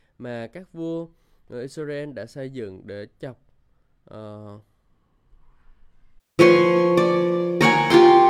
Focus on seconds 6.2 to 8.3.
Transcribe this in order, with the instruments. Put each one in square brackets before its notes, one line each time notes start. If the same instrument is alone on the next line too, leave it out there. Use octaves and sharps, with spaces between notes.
[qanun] F3 B4 C#5 C6
D5
A#4 C#5 F#5 G#5
F4 G4 G5 C6